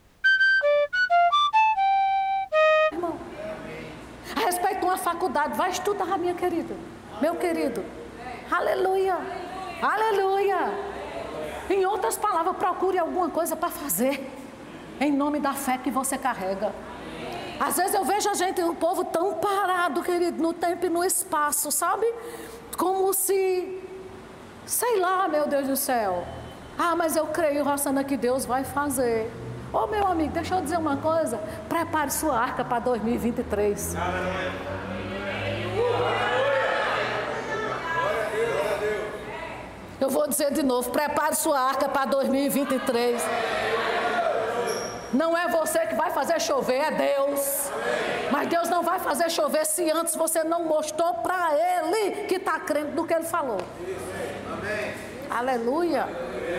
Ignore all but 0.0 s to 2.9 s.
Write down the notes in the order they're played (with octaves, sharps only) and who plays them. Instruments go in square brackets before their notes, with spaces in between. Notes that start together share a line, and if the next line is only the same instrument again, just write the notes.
[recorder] G6
G6
D5
F#6
F5
D6
A5
G5
D#5